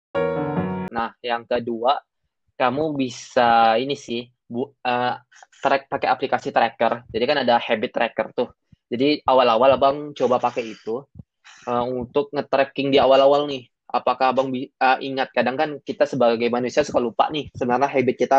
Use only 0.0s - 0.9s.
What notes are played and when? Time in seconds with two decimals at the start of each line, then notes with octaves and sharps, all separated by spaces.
0.15 E2 A#4 C#5
0.36 D3
0.57 F#2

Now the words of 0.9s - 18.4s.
Nah, yang kedua kamu bisa ini sih bu, uh, track pakai aplikasi tracker. Jadi kan ada habit tracker tuh. Jadi awal-awal abang coba pakai itu uh, untuk nge-tracking di awal-awal nih. Apakah abang uh, ingat kadang kan kita sebagai manusia suka lupa nih sebenarnya habit kita